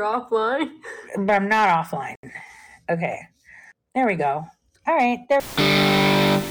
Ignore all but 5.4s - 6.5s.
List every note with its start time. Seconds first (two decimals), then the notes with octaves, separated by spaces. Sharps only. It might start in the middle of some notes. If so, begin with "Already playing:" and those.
5.59 D3 G3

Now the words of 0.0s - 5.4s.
offline. But I'm not offline. Okay, there we go. All right, there